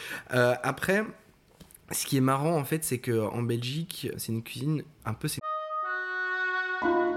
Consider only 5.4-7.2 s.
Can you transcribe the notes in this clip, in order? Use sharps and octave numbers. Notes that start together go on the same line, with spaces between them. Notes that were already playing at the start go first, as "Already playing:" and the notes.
D#5
F#4
D#4 F4 B5